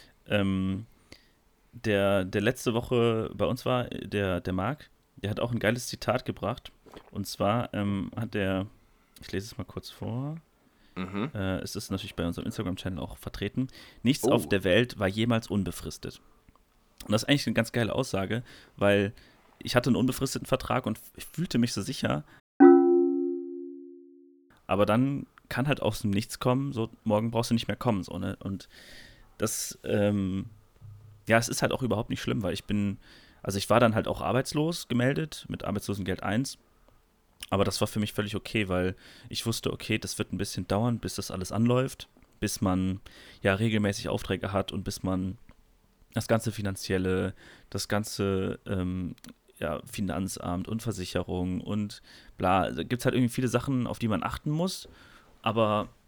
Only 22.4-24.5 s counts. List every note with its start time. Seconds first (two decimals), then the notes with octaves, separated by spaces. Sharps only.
22.60 C#4 F4 E6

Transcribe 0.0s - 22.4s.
ähm, der, der letzte Woche bei uns war, der, der Marc, der hat auch ein geiles Zitat gebracht. Und zwar ähm, hat der, ich lese es mal kurz vor. Mhm. Äh, es ist natürlich bei unserem Instagram-Channel auch vertreten. Nichts oh. auf der Welt war jemals unbefristet. Und das ist eigentlich eine ganz geile Aussage, weil ich hatte einen unbefristeten Vertrag und ich fühlte mich so sicher,